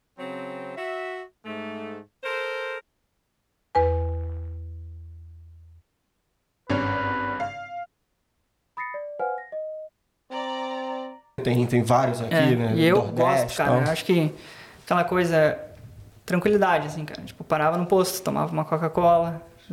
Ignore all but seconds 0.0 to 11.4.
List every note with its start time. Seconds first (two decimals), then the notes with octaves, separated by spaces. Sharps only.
0.18 C#3 F#3 C4
0.76 F#4 E5
1.45 G#2 A3
2.23 A4 A#4 C5
3.75 E2 B4 G#5
6.70 G#1 G2 C#4 B4
7.40 F5
8.77 B5 D#6 A6 A#6 C7 C#7
8.94 D5
9.19 B4 C5 F5 F#5 G#5 F6
9.38 A#6
9.52 D#5
10.32 C4 D5 A#5